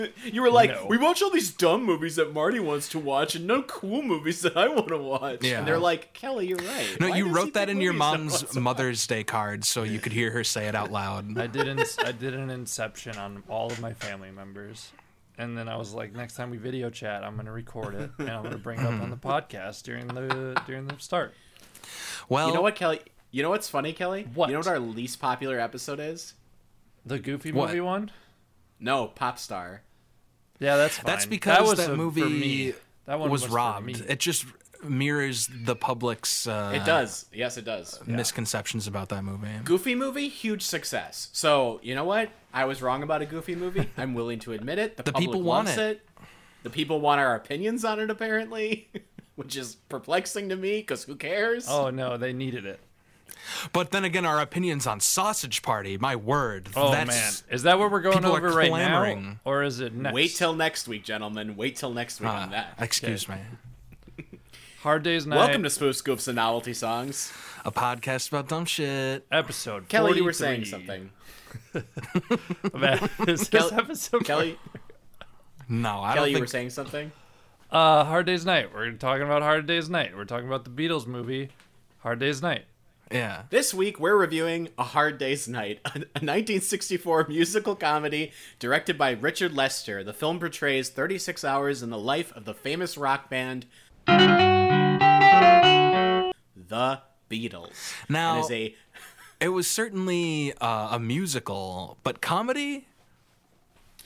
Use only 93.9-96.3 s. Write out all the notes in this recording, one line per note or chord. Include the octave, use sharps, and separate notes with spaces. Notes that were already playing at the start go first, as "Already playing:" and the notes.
D3 G3 F4
F#4
F4
G2 F#4
D3 G3
D3 G4
G4
F#3 A3
F4
D3 F#4
F#3 A3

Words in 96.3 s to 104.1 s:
The Beatles. Now- is a It was certainly uh, a musical, but comedy?